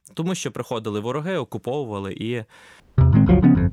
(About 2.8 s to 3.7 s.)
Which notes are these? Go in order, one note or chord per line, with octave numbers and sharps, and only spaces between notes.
E2 C3
A2 D#3 G#3 C4
F#1 C#2 F3 F#3
C#3 F3 B3 C#4
G1 F2